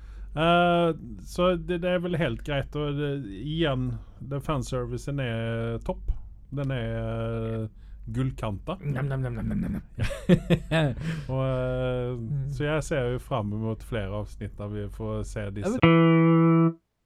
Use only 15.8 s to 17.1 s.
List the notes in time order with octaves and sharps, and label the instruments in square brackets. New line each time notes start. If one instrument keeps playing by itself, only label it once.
[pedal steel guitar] E3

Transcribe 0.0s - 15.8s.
Uh, så det, det er vel helt greit. Og det, igjen, den fanservicen er topp. Den er uh, gullkanta. Nam, nam, nam, nam, nam, nam. Og, eh, Mm. Så jeg ser jo fram mot flere avsnitt der vi får se ja, disse men